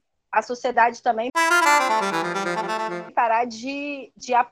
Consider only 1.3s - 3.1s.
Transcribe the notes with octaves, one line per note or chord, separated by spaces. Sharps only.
E4
F4
E4
D4
C4
A3
G3
E3
F3
G3
F3
A3
G3
A3
A3
F3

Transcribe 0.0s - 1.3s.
a sociedade também